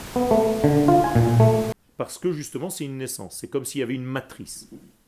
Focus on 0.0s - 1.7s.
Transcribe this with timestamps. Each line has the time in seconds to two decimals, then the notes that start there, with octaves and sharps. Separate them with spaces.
0.16 B3
0.31 A3
0.64 D3
0.88 F4
1.04 G#5
1.15 A#2
1.40 A3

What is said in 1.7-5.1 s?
Parce que justement c'est une naissance, c'est comme s'il y avait une matrice.